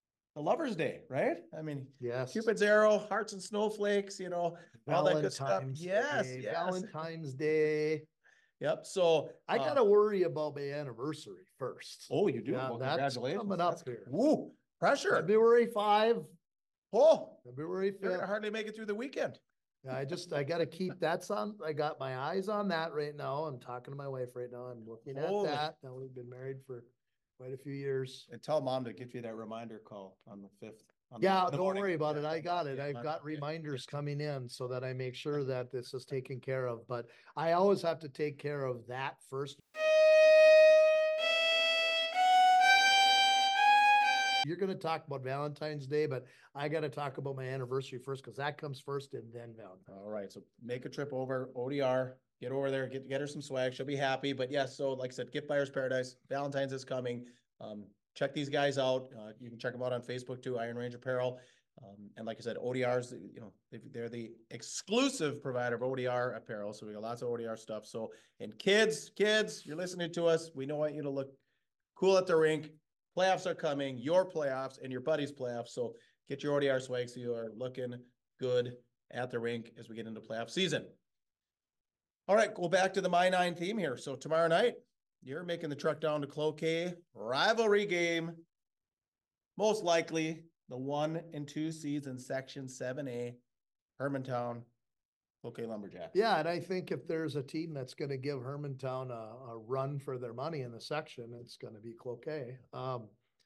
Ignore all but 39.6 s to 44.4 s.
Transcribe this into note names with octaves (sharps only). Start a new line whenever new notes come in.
D#5
E5
F#5
G5
G#5
G5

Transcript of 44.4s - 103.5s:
You're gonna talk about Valentine's Day, but I gotta talk about my anniversary first because that comes first and then Valentine's. All right, so make a trip over ODR, get over there, get, get her some swag. She'll be happy. But yes, so like I said, Gift Buyer's Paradise, Valentine's is coming. Um, check these guys out. Uh, you can check them out on Facebook too, Iron Range Apparel. Um, and like I said, ODRs, you know, they- they're the exclusive provider of ODR apparel. So we got lots of ODR stuff. So, and kids, kids, you're listening to us. We don't want you to look cool at the rink. Playoffs are coming, your playoffs and your buddies' playoffs. So get your ODR swag so you are looking good at the rink as we get into playoff season. All right, go back to the My Nine theme here. So tomorrow night, you're making the truck down to Cloquet rivalry game. Most likely the one and two seeds in section seven A, Hermantown, Cloquet Lumberjack. Yeah, and I think if there's a team that's gonna give Hermantown a, a run for their money in the section, it's gonna be Cloquet. Um,